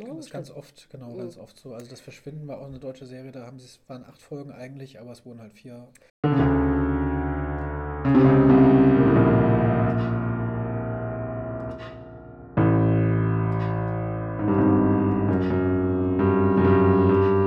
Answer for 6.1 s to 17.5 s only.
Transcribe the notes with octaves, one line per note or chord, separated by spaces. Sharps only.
D3
C#3
D2 D3
C#3
C3
C#2 C#3
C2 C3
A#2
A2
A#1 A#2
A1 A2
G#2
G2
G#1 G#2
F#2
F#2
G2
F#2
G2
G2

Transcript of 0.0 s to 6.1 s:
Ne? Das ist ganz oft, genau, ganz oft so. Also das Verschwinden war auch eine deutsche Serie, da haben sie, es waren acht Folgen eigentlich, aber es wurden halt vier,